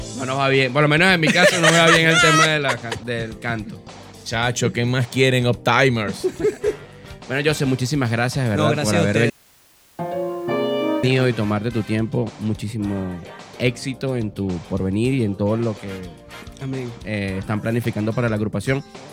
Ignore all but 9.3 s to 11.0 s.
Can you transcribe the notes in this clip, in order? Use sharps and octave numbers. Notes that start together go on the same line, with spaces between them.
F3
F4 C#5
C3 A#3 G#4 D5
D#4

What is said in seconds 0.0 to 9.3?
No nos va bien. Por lo menos en mi caso no me va bien el tema de la can- del canto. Chacho, ¿qué más quieren, Uptimers? Bueno, Joseph, muchísimas gracias, de No, verdad, gracias por a haber ustedes.